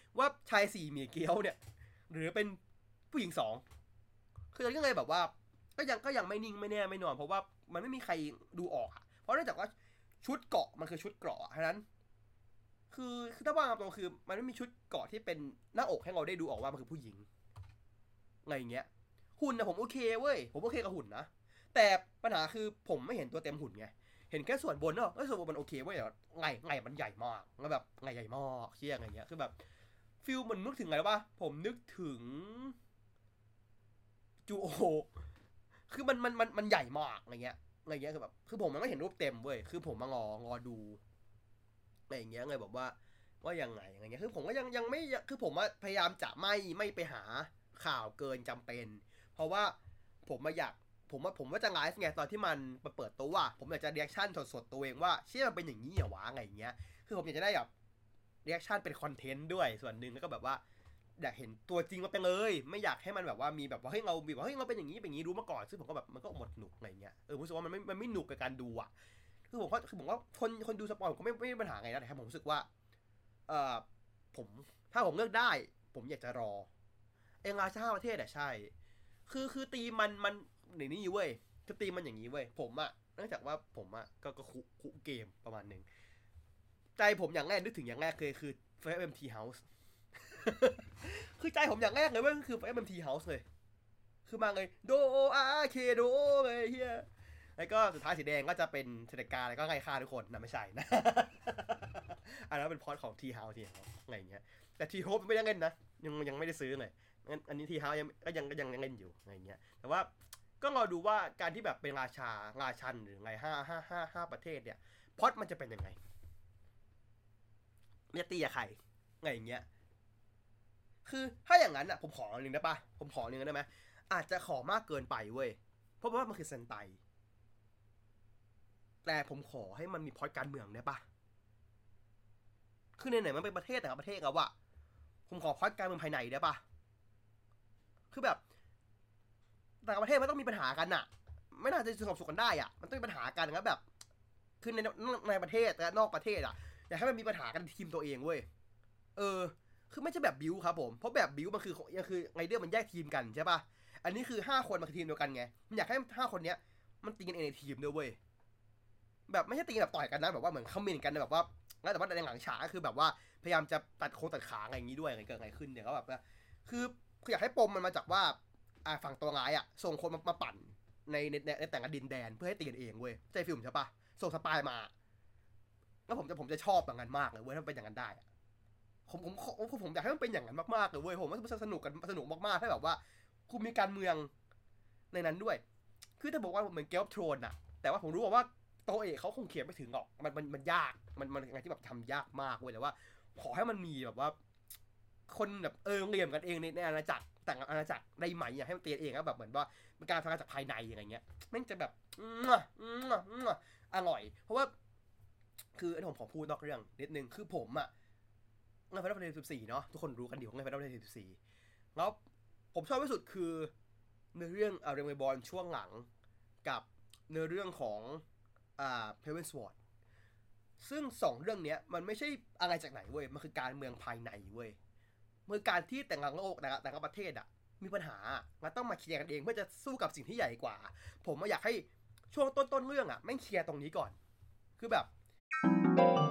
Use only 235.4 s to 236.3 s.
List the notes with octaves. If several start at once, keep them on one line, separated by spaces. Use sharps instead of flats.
E6 G6 A#6 C#7 D#7
F3 G3 C4 D#4 E4
F3 B3 C#4 F#4
A#4 C5 C#5 F5 G5 B5
D3 D#3 D6 F#7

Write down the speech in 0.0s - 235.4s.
ว่าชายสี่หมีเกี๊ยวเนี่ยหรือเป็นผู้หญิงสองคือตอนนี้ก็เลยแบบว่าก็ยังก็ยังไม่นิ่งไม่แน่ไม่นอน เพราะว่ามันไม่มีใครดูออกอะเพราะเนื่องจากว่าชุดเกาะมันคือชุดเกราะฉะนั้นคือคือถ้าว่าตรงคือมันไม่มีชุดเกาะที่เป็นหน้าอกให้เราได้ดูออกว่ามันคือผู้หญิงอะไรอย่างเงี้ยหุ่นนะผมโอเคเว้ยผมโอเคกับหุ่นนะแต่ปัญหาคือผมไม่เห็นตัวเต็มหุ่นไงเห็นแค่ส่วนบนเนอะส่วนบนมันโอเคเว้ยแต่ไงไงมันใหญ่มากแล้วแบบไงใหญ่มากเชี่ยอะไรเงี้ยคือแบบ feel มันนึกถึงไรวะผมนึกถึง จูโอคือมันมันมันมันใหญ่มากอะไรเงี้ยอะไรเงี้ยคือแบบคือผมมันไม่เห็นรูปเต็มเว้ยคือผมมางองอดูอะไรอย่างเงี้ยเลยแบบว่าว่ายังไงอะไรเงี้ยคือผมก็ยังยังไม่คือผมว่าพยายามจะไม่ไม่ไปหาข่าวเกินจำเป็นเพราะว่าผมมาอยาก ผมว่าผมว่าจะไลฟ์ไงตอนที่มันมาเปิดตัวว่าผมอยากจะ reaction สดๆตัวเองว่าเชื่อมันเป็นอย่างนี้เหรอวะอะไรเงี้ย คือผมอยากจะได้แบบ reaction เป็น content ด้วยส่วนหนึ่งแล้วก็แบบว่า อยากเห็นตัวจริงมาเป็นเลย ไม่อยากให้มันแบบว่ามีแบบว่าเฮ้ยเราแบบว่าเฮ้ยเราเป็นอย่างนี้เป็นอย่างนี้รู้มาก่อนซึ่งผมก็แบบมันก็หมดหนุกอะไรเงี้ยเออผมรู้สึกว่ามันไม่มันไม่หนุกกับการดูอะ คือผมก็คือผมว่าคนคนดู spoil ผมก็ไม่ไม่มีปัญหาไงนะแต่ผมรู้สึกว่า เออผมถ้าผมเลือกได้ผมอยากจะรอเองราชาประเทศอะใช่คือคือธีมมันมันในนี้เว้ยคือตีมันอย่างนี้เว้ยผมอะเนื่องจากว่าผมอะก็ก็คุคุเกมประมาณหนึ่งใจผมอย่างแรกนึกถึงอย่างแรกเคยคือ FMT House คือใจผมอย่างแรกเลยเว้ยก็คือ FMT House เลย คือมาเลยโดอาเคโดเลยเฮียแล้วก็สุดท้ายสีแดงก็จะเป็นเทเลกาแล้วก็ไงฆ่าทุกคนนะไม่ใช่นะอันนั้นเป็นพอดของทีเฮาทีเฮาอะไรเงี้ยแต่ทีโฮปไม่ได้เล่นนะยังยังไม่ได้ซื้อเลยอันนี้ทีเฮายังก็ยังก็ยังเล่นอยู่อะไรเงี้ย แต่ว่าก็รอดูว่าการที่แบบเป็นราชาราชันหรือไงห้าห้าห้าห้าประเทศเนี่ยพอดมันจะเป็นยังไงมันจะตีกับใครอะไรอย่างเงี้ยคือถ้าอย่างนั้นอะผมขอหนึ่งได้ปะผมขอหนึ่งได้ไหมอาจจะขอมากเกินไปเว้ยเพราะว่ามันคือเซนไตแต่ผมขอให้มันมีพอดการเมืองได้ปะคือในไหนมันเป็นประเทศแต่ละประเทศแล้วะผมขอพอดการเมืองภายในได้ปะคือแบบแต่ละประเทศมันต้องมีปัญหากันอะไม่น่าจะสงบสุขกันได้อะมันต้องมีปัญหากันนะแบบคือในในประเทศและนอกประเทศอะอยากให้มันมีปัญหากันในทีมตัวเองเว้ยเออคือไม่ใช่แบบบิวครับผมเพราะแบบบิวมันคือยังคือไงเดอร์มันแยกทีมกันใช่ปะอันนี้คือห้าคนมาคือทีมเดียวกันไงมันอยากให้ห้าคนเนี้ยมันตีกันเองในทีมด้วยเว้ยแบบไม่ใช่ตีแบบต่อยกันนะแบบว่าเหมือนคอมเมนกันแบบว่าแล้วแต่ว่าในหลังฉากก็คือแบบว่าพยายามจะตัดโค้งตัดขาอะไรอย่างนี้ด้วยอะไรเกิดอะไรขึ้นเนี่ยก็แบบคือคืออยากให้ปมมันมาจากว่าอ่าฝั่งตัวร้ายอะส่งคนมามาปั่นในในในแต่งดินแดนเพื่อให้ตีกันเองเว้ยใจฟิลมใช่ปะส่งสปายมาแล้วผมจะผมจะชอบอย่างนั้นมากเลยเว้ยถ้าเป็นอย่างนั้นได้ผมผมผมผมอยากให้มันเป็นอย่างนั้นมากๆเลยเว้ยผมว่ามันสนุกกันสนุกมากๆถ้าแบบว่าคุณมีการเมืองในนั้นด้วยคือถ้าบอกว่าเหมือนเกมออฟทรนอะแต่ว่าผมรู้ว่าโตเอกเขาคงเขียนไม่ถึงหรอกมันมันมันยากมันมันอะไรที่แบบทำยากมากเว้ยแต่ว่าขอให้มันมีแบบว่าคนแบบเออเหลี่ยมกันเองในในอาณาจักรแต่งอาณาจักรได้ไหมอยากให้มันเตียนเองแล้วแบบเหมือนว่าเป็นการทำงานจากภายในอะไรเงี้ยแม่งจะแบบอืมอืมอืมอร่อย เพราะว่าคืออันนี้ผมขอพูดนอกเรื่องนิดนึงคือผมอะงานฟันดับเบิลสิบสี่เนาะทุกคนรู้กันดีของงานฟันดับเบิลสิบสี่แล้วผมชอบที่สุดคือเนื้อเรื่องอาร์เรมบอลช่วงหลังกับเนื้อเรื่องของอ่าเพเวนสวอร์ดซึ่งสองเรื่องเนี้ยมันไม่ใช่อะไรจากไหนเว้ย มันคือการเมืองภายในเว้ยเมื่อการที่แต่งงานโลกแต่ละแต่ละประเทศอะมีปัญหามันต้องมาเคลียร์กันเองเพื่อจะสู้กับสิ่งที่ใหญ่กว่าผมมาอยากให้ช่วงต้นต้นๆเรื่องอะแม่งเคลียร์ตรงนี้ก่อนคือแบบ